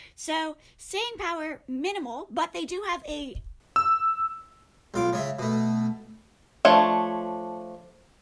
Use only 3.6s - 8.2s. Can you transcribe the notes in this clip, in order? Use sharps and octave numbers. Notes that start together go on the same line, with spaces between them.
E6
B1 F4 D6
C#3 C#5 E5
B2 A3
F3 A3 D4 C#5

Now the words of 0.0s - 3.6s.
So, staying power minimal, but they do have a